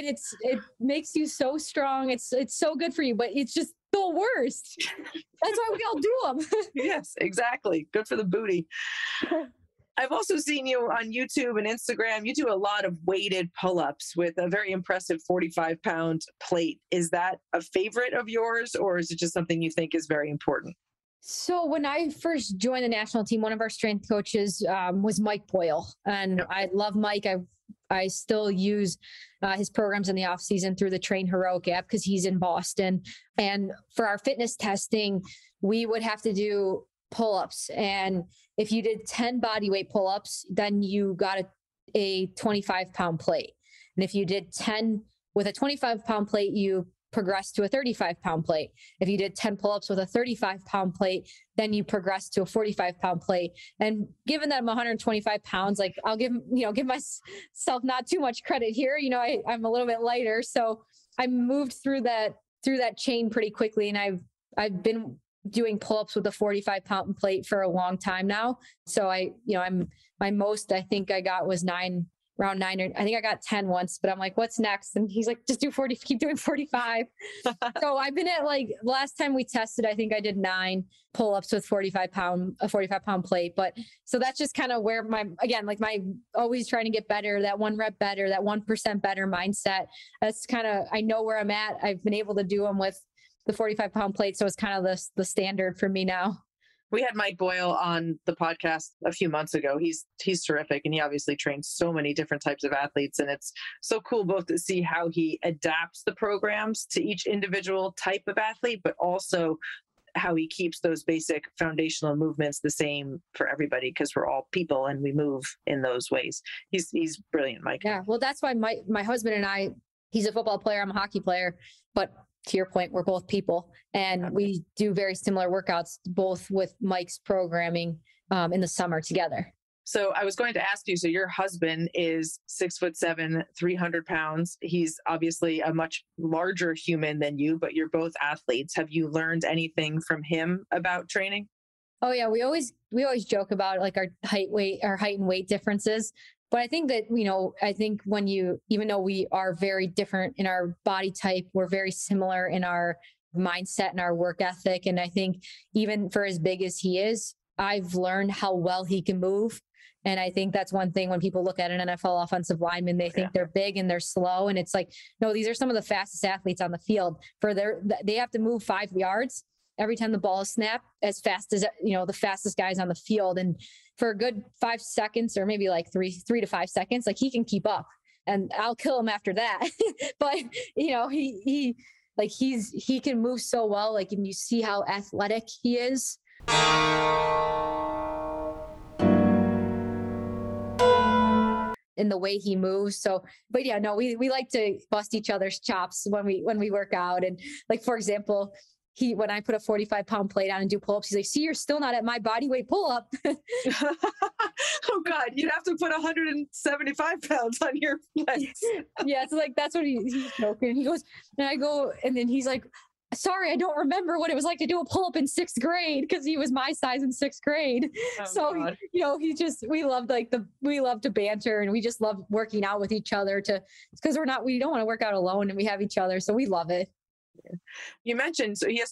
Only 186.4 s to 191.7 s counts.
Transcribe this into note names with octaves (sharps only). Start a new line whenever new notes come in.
D#3 A3 A#3
G2 F#3 A#3 E4 F#4
A3 B4 F5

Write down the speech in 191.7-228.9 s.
in the way he moves. So but yeah no we we like to bust each other's chops when we when we work out. And like for example he when I put a 45 pound plate on and do pull ups, he's like, see, you're still not at my body weight pull up. oh God, you'd have to put 175 pounds on your legs. yeah, it's like that's what he, he's joking. He goes, and I go, and then he's like, sorry, I don't remember what it was like to do a pull up in sixth grade because he was my size in sixth grade. Oh, so God. you know, he just we loved like the we love to banter and we just love working out with each other to because we're not we don't want to work out alone and we have each other, so we love it. You mentioned so he has